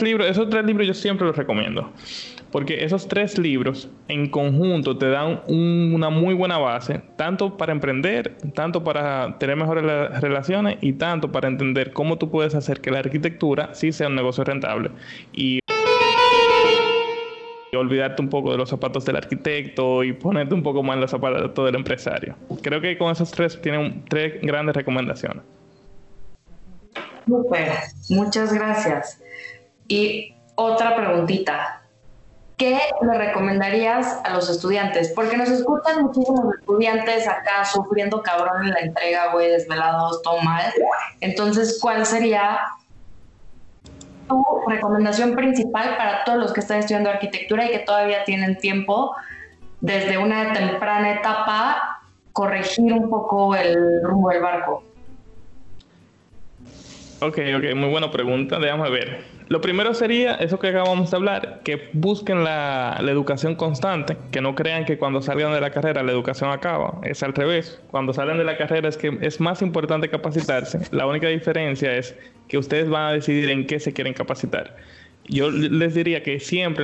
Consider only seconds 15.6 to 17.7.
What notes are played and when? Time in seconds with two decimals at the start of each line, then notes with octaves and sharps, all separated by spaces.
15.70 A4
15.86 B4
16.01 A#4
16.18 B4
16.33 A#4
16.50 A4
16.65 A#4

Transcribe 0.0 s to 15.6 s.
libros, esos tres libros yo siempre los recomiendo, porque esos tres libros en conjunto te dan una muy buena base, tanto para emprender, tanto para tener mejores relaciones y tanto para entender cómo tú puedes hacer que la arquitectura sí sea un negocio rentable y